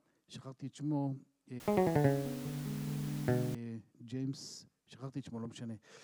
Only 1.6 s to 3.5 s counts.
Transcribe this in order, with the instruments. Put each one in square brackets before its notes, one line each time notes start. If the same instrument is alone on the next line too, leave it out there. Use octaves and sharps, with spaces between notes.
[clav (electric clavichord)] G#3
F#3
E3
D3
[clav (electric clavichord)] C#3 [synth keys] D4
[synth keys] B3
D3
G#3
D3
D4
[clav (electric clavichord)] B2 [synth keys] D4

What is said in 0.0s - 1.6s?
שכחתי את שמו,